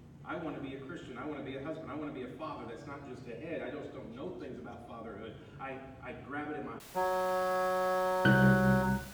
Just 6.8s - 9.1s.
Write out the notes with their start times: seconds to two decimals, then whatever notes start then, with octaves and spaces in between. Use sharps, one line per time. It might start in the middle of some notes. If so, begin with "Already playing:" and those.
6.95 F#3
8.25 C2 F#6 G6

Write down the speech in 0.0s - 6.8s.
I want to be a Christian. I want to be a husband. I want to be a father. That's not just a head. I just don't know things about fatherhood. I, I grab it in my